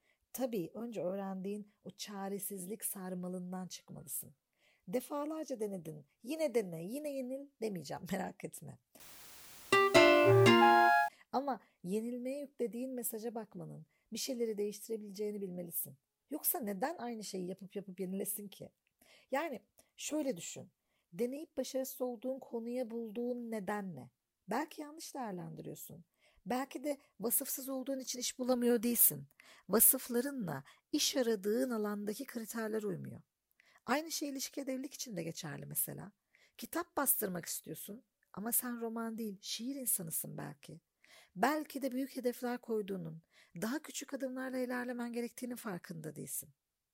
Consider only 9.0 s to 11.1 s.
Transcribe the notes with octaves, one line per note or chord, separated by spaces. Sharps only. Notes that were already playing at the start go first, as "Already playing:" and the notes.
G4
D4 F4 E5
A#2 G4
A#3 F4
F5 G#5